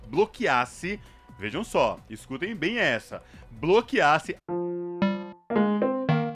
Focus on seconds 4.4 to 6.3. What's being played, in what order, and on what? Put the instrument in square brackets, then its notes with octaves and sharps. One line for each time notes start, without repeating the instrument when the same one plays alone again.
[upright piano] F3
[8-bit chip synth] G3
[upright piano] A#3
G#3
C4
[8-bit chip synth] D#3 [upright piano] A#3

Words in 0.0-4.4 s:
bloqueasse, vejam só, escutem bem essa, bloqueasse